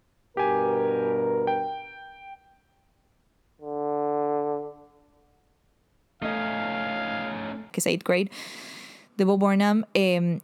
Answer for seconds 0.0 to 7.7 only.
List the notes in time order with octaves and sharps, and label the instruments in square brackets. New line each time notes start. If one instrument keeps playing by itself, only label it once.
[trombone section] G2 B2 A#4 [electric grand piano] G4 G#5
[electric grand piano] G5
[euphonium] D3
[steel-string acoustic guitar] A3 D#5 [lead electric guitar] C#4 D#4 [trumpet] F5